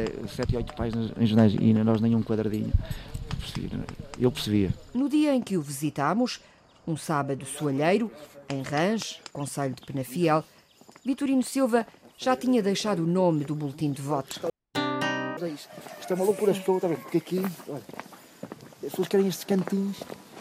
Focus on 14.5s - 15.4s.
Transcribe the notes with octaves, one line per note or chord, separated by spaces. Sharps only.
C3 D4
G3 D#4